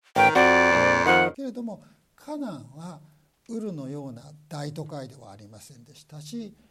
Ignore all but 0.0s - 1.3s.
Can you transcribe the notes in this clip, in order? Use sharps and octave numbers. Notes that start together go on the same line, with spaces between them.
A1 D#3 G5
F2 C4 F#4 D5
A#1 C5
D#3 F3 F#5